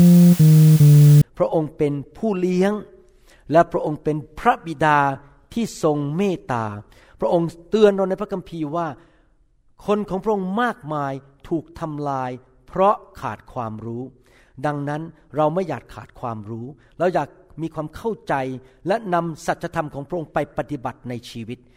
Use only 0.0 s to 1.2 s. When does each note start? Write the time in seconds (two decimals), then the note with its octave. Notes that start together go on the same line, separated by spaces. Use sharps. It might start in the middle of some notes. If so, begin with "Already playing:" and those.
Already playing: F3
0.39 D#3
0.80 D3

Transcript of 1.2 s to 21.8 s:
พระองค์เป็นผู้เลี้ยงและพระองค์เป็นพระบิดาที่ทรงเมตตาพระองค์เตือนเราในพระคัมภีร์ว่าคนของพระองค์มากมายถูกทำลายเพราะขาดความรู้ดังนั้นเราไม่อยากขาดความรู้เราอยากมีความเข้าใจและนำสัจธรรมของพระองค์ไปปฏิบัติในชีวิต